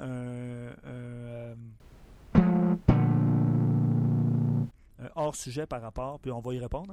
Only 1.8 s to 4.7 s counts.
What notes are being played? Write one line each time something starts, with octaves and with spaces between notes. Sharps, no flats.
F3 G#3 A3
A#2 D3 F3 A3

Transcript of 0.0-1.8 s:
Un, un, euh,